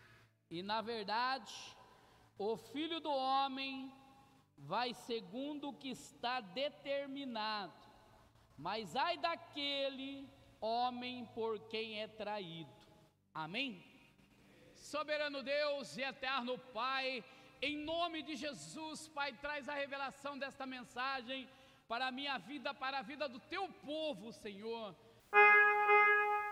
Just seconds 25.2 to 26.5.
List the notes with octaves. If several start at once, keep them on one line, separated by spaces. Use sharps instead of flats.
G#4
G#4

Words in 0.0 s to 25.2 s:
E na verdade, o filho do homem vai segundo o que está determinado, mas ai daquele homem por quem é traído. Amém? Soberano Deus e eterno Pai, em nome de Jesus, Pai, traz a revelação desta mensagem para a minha vida, para a vida do teu povo, Senhor.